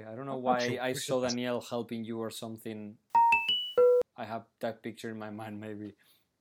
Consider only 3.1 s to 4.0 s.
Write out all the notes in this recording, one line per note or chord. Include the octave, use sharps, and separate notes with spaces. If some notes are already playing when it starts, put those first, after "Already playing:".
A#5
E7
F#7
B4